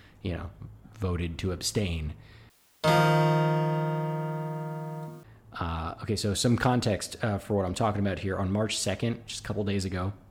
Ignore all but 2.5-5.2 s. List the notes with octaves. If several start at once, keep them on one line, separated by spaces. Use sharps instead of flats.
D#3 F3